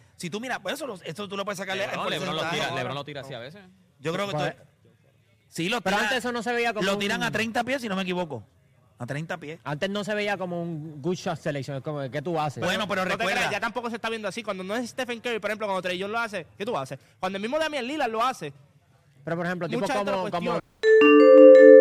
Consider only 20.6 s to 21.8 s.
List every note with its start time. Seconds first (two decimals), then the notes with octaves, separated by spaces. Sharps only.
20.83 A4
21.01 D4
21.20 C5
21.38 D4
21.55 A4